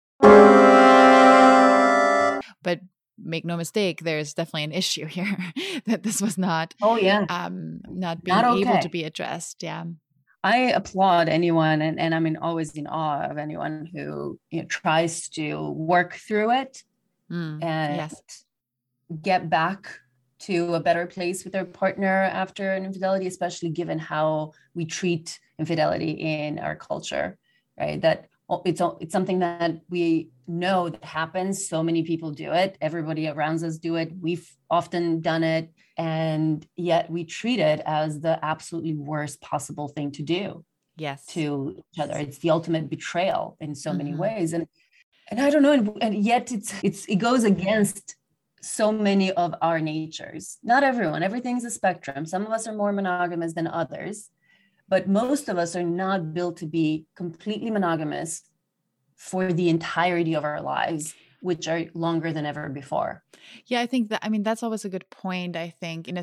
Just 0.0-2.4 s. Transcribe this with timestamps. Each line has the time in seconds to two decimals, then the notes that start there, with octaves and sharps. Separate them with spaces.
0.23 G3 G#3 C4 C#4 C5 D5 E5 F5